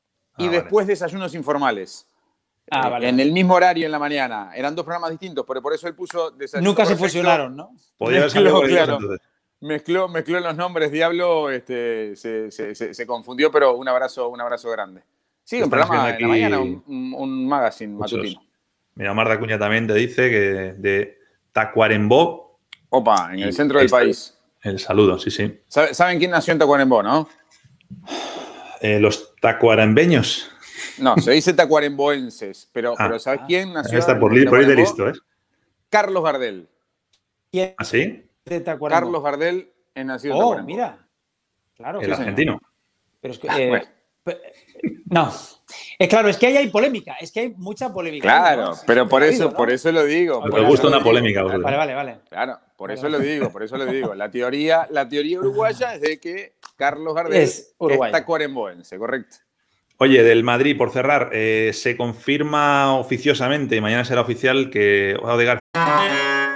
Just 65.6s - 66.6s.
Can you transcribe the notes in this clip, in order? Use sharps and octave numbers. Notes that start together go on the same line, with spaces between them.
E3
D3
G3
C#3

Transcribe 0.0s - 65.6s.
y ah, después desayunos informales. Ah, en el mismo horario en la mañana. Eran dos programas distintos, pero por eso él puso. Nunca se fusionaron, ¿no? Podría mezcló, claro, mezcló, mezcló los nombres. Diablo este, se, se, se, confundió, pero un abrazo, un abrazo grande. Sí, un programa en la mañana, un, un, magazine matutino. Mira, Marta Cuña también te dice que de Tacuarembó. Opa, en el centro del país. El saludo, sí, sí. ¿Saben quién nació en Tacuarembó, no? Eh, los tacuarembeños. No, se dice tacuaremboenses, pero, ah. pero ¿sabes quién nació? Está por, por ahí de listo, ¿eh? Carlos Gardel. ¿Quién? ¿Ah, sí? De Carlos Gardel es nacido oh, en mira. Claro. El argentino. Pero es que, ah, eh, no. Es claro, es que ahí hay polémica, es que hay mucha polémica. Claro, pero por eso, por eso lo digo. Me gusta una polémica. Vale, vale, vale. Claro, por eso lo digo, por eso lo digo. La teoría, la teoría uruguaya es de que Carlos Gardel es, es tacuaremboense, correcto. Oye, del Madrid, por cerrar, eh, se confirma oficiosamente, y mañana será oficial, que Odegaard